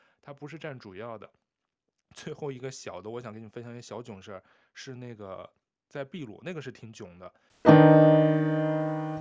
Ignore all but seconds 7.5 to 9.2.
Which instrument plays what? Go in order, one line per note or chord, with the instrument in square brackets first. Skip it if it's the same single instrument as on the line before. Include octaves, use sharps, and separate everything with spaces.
[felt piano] D#3 D4 D#4 B4